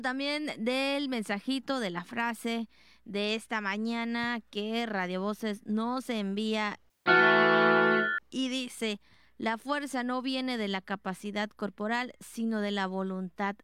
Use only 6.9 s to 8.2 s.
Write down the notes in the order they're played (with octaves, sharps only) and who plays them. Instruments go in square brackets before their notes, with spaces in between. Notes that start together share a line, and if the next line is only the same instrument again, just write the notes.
[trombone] E3 [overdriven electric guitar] A3 [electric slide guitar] F#4 [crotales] F6 F#6 A6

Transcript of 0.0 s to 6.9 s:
también del mensajito, de la frase de esta mañana que Radio Voces nos envía